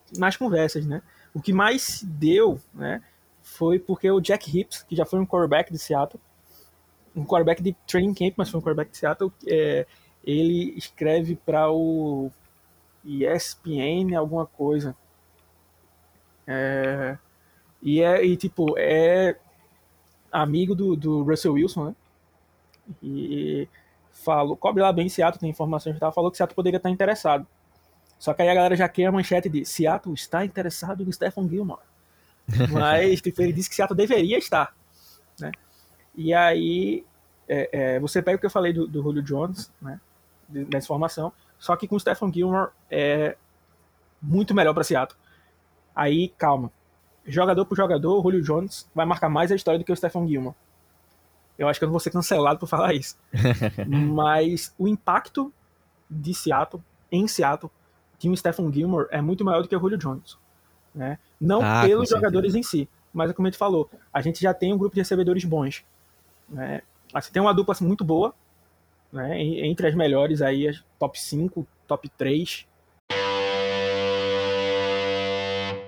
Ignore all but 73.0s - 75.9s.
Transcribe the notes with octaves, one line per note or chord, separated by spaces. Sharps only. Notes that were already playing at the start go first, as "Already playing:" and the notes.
G2 B4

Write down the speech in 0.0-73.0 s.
nas conversas, né? O que mais deu, né, foi porque o Jack Hips, que já foi um quarterback de Seattle, um quarterback de training camp, mas foi um quarterback de Seattle, é, ele escreve para o ESPN alguma coisa. É, e é e, tipo, é amigo do, do Russell Wilson, né? E falou, cobre lá bem Seattle, tem informações e tal, falou que Seattle poderia estar interessado. Só que aí a galera já quer a manchete de Seattle está interessado em Stephen Gilmore. Mas tipo, ele disse que Seattle deveria estar. Né? E aí é, é, você pega o que eu falei do, do Julio Jones, né? Dessa informação. Só que com o Stephen Gilmore é muito melhor para Seattle. Aí, calma. Jogador por jogador, o Julio Jones vai marcar mais a história do que o Stephen Gilmore. Eu acho que eu não vou ser cancelado por falar isso. Mas o impacto de Seattle, em Seattle, que o Stephen Gilmore é muito maior do que o Julio Jones. Né? Não ah, pelos jogadores em si, mas como a gente falou, a gente já tem um grupo de recebedores bons. Né? Assim, tem uma dupla assim, muito boa, né? Entre as melhores aí, as top 5, top 3